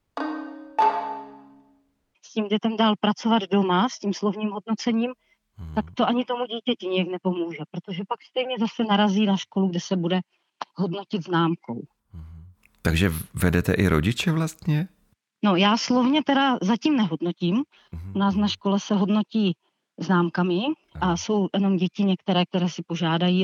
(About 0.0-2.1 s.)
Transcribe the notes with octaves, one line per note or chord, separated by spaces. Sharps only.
C#4 D#4
C#3 G#3 A5